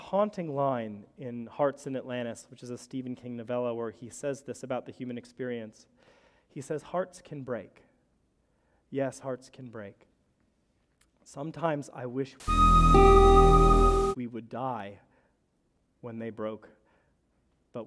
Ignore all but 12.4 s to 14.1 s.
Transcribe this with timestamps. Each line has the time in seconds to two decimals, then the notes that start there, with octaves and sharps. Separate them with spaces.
12.48 E1 D#6
12.94 G4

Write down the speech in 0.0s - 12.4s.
haunting line in Hearts in Atlantis, which is a Stephen King novella, where he says this about the human experience. He says, Hearts can break. Yes, hearts can break. Sometimes I wish